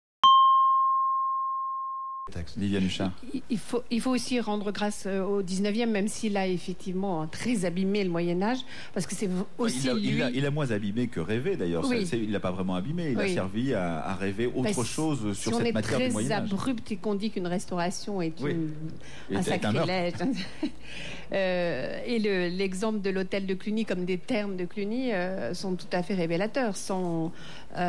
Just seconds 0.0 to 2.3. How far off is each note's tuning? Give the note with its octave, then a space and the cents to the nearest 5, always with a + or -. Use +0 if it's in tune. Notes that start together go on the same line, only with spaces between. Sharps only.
C6 +30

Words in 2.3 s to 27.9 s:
textes. Il faut, il faut aussi rendre grâce euh, au 19e, même s'il a effectivement très abîmé le Moyen-Âge, parce que c'est aussi. Il a, il, a, moins abîmé que rêvé d'ailleurs. Il n'a pas vraiment abîmé, il a servi à, rêver autre chose sur cette matière du Moyen-Âge. Si on est très abrupt et qu'on dit qu'une restauration est un sacrilège. Euh, et l'exemple de l'hôtel de Cluny comme des termes de Cluny euh, sont tout à fait révélateurs, sans,